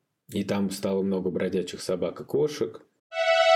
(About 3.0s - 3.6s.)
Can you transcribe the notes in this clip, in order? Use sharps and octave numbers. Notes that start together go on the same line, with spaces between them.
E5 F#5